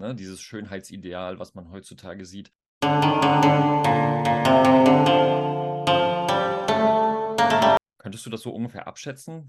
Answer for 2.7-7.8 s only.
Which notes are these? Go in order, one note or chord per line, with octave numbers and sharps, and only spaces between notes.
D3
D#3
D3
D3
A#2
A#2
C3
C3
D3
F3
F3
G3
A3
A#3
A3
G3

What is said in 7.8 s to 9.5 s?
Könntest du das so ungefähr abschätzen?